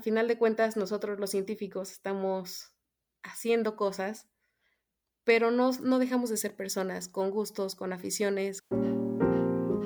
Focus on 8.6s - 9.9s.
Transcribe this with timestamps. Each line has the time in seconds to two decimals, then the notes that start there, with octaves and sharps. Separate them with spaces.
8.71 A#2 G3 C#4
9.20 A#2 F3 C4 G4 A#4
9.70 G#3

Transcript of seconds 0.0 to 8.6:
final de cuentas nosotros los científicos estamos haciendo cosas pero no, no dejamos de ser personas con gustos, con aficiones,